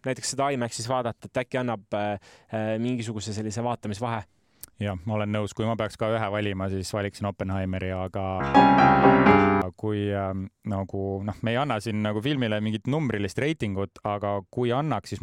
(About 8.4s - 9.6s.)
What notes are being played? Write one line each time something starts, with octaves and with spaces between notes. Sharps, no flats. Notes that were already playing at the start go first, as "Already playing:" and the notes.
Already playing: C#2
C3 G3 C#4 G#5
C#2 G5
C3 G3 C#4
G2 G#4